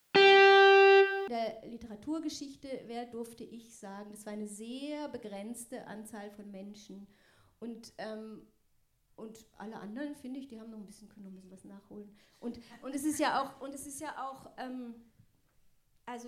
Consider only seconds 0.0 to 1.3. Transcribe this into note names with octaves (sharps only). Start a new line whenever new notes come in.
G4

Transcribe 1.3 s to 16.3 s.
der Literaturgeschichte, wer durfte ich sagen, das war eine sehr begrenzte Anzahl von Menschen. Und, ähm, und alle anderen, finde ich, die haben noch ein bisschen, können noch ein bisschen was nachholen. Und, und es ist ja auch, und es ist ja auch ähm, also